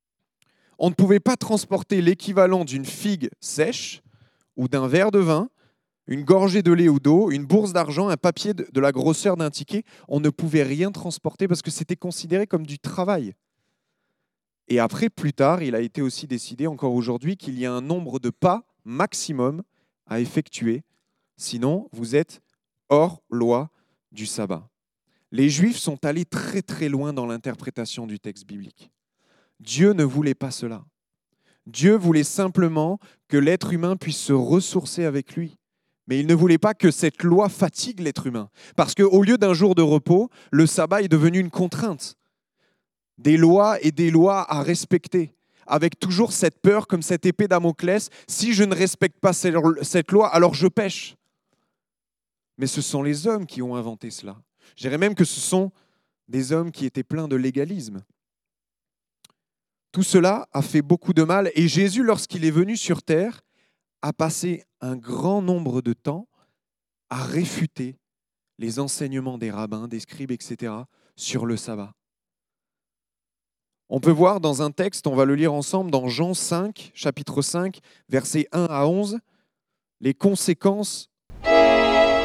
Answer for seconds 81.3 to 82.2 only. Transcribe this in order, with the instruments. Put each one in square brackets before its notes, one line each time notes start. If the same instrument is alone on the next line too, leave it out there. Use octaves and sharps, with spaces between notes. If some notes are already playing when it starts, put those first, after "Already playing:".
[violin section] A#3 C#4 E4 G#4 E5